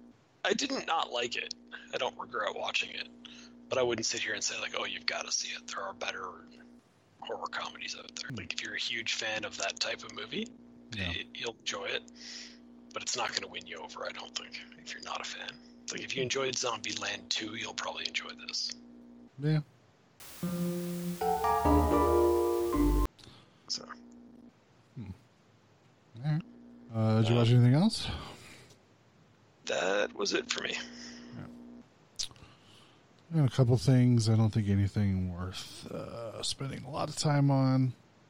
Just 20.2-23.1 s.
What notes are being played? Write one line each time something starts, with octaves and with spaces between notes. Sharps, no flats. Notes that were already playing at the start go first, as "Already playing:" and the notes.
F3
A4 F#5 G5
F5 G#5 A#5 D6
D#2 D4 G#4 D#5 B5
F4 G#4 A#4 D5 B5 D6
G1 D4 C6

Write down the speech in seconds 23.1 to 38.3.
So All right. Uh, did you watch anything else? that was it for me. Got a couple things. I don't think anything worth uh, spending a lot of time on.